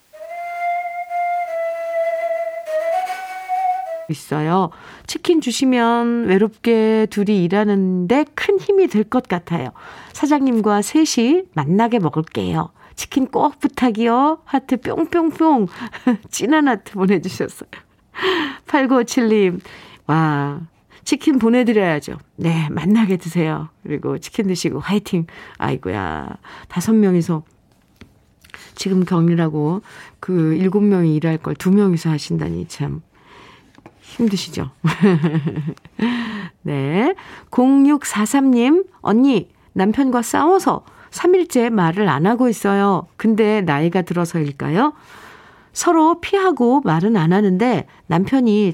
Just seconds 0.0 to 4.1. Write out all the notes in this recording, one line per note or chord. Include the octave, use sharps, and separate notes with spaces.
D#5
E5
F5
F5
E5
D#5
E5
F#5
F#5
E5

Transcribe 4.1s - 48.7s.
있어요. 치킨 주시면 외롭게 둘이 일하는데 큰 힘이 될것 같아요. 사장님과 셋이 만나게 먹을게요. 치킨 꼭 부탁이요. 하트 뿅뿅뿅. 진한 하트 보내주셨어요. 8957님, 와, 치킨 보내드려야죠. 네, 만나게 드세요. 그리고 치킨 드시고 화이팅. 아이고야. 다섯 명이서 지금 격리라고 그 일곱 명이 일할 걸두 명이서 하신다니 참 힘드시죠? 네. 0643님, 언니, 남편과 싸워서 3일째 말을 안 하고 있어요. 근데 나이가 들어서일까요? 서로 피하고 말은 안 하는데 남편이